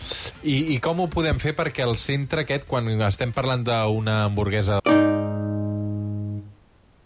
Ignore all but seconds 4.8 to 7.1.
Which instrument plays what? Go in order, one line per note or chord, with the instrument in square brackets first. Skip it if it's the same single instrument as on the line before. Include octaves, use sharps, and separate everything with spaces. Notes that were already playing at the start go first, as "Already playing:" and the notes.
[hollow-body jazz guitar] G#2 D#4 D5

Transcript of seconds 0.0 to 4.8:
I, I com ho podem fer perquè el centre aquest, quan estem parlant d'una hamburguesa